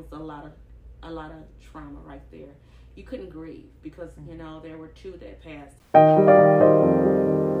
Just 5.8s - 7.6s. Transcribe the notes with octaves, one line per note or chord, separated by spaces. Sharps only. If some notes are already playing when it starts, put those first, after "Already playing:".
D#3 D#5 G5
G3
D5 F5
D#3
D#3 C5 D#5
F2
G3
D#3